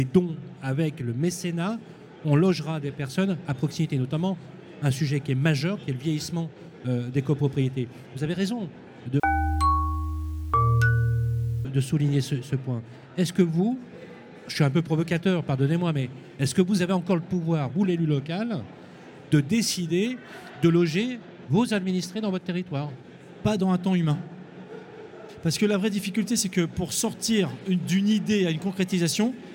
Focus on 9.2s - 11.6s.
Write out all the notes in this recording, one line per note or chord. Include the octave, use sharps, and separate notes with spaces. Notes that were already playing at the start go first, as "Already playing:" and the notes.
D#2
C#6
A#2
F#6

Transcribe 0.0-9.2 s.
dons, avec le mécénat, on logera des personnes à proximité, notamment un sujet qui est majeur, qui est le vieillissement euh, des copropriétés. Vous avez raison de,